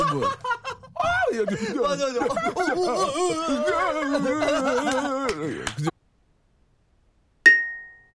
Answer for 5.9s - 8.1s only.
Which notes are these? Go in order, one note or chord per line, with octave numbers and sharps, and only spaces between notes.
A#6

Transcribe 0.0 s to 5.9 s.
분. 아, 야, 맞아, 맞아. 그죠?